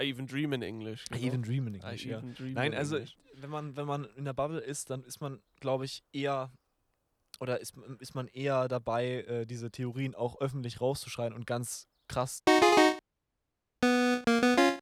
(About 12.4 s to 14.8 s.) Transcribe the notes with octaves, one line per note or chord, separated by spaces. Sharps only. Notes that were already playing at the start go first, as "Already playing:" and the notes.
D#4 F#4
F4 G#4
G#4
D#4 F#4
B3
A#3
B3
C#4 F4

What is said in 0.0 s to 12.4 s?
I even dream in English. you know? even dream in I English, ja. even dream Nein, in also English. wenn man, wenn man in der Bubble ist, dann ist man, glaube ich, eher oder ist, ist man eher dabei, äh, diese Theorien auch öffentlich rauszuschreien und ganz krass